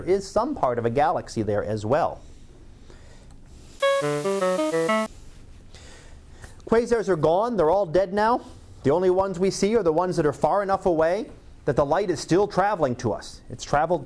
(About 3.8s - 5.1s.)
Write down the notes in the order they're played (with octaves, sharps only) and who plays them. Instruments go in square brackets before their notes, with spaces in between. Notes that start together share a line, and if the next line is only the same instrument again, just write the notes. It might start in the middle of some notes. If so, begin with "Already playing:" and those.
[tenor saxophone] C#5
D3
G3
F#3
D#4
E3
A3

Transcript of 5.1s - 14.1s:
Quasars are gone, they're all dead now. The only ones we see are the ones that are far enough away that the light is still traveling to us. It's traveled